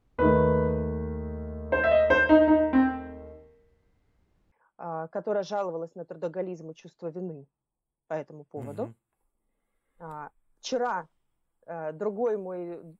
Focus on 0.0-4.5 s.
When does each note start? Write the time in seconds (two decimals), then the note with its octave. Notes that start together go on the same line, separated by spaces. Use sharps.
0.18 D#2 D#3 A3 B4
1.72 C5
1.84 E5
1.91 D#5
2.10 C5
2.29 D#4
2.47 D#4
2.73 C4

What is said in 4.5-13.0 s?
а, которая жаловалась на трудоголизм и чувство вины по этому поводу. Mm-hmm. Вчера а, другой мой